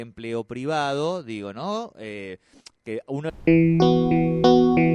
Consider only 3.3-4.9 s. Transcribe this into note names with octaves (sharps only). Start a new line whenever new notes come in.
E3
B3 F#4
E3
B3 F#4
E3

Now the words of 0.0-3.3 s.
empleo privado, digo, ¿no? Eh, que uno